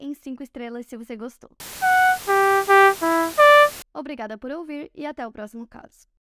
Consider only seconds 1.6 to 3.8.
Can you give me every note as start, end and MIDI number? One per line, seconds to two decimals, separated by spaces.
1.82 2.13 78
2.29 2.60 67
2.69 2.89 67
3.02 3.28 64
3.38 3.64 74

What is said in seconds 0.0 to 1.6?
em 5 estrelas se você gostou.